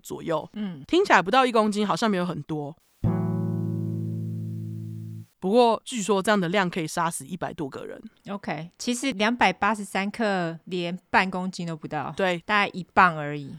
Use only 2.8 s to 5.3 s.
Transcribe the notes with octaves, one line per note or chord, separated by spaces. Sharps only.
A2 E3 F#3